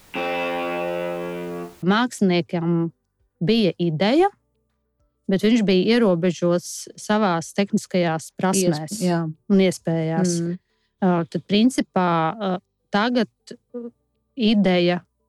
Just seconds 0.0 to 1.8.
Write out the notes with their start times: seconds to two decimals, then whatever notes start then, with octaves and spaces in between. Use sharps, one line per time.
0.15 F2 C4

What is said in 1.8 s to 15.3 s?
māksliniekiem bija ideja, bet viņš bija ierobežots savā tehniskajās prasmēs Iesp un iespējās. Mm. Uh, tad, principā, uh, tagad ideja